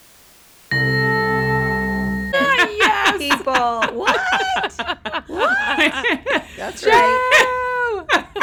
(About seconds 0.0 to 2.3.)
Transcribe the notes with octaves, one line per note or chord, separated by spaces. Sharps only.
C2 C3 A4 A#6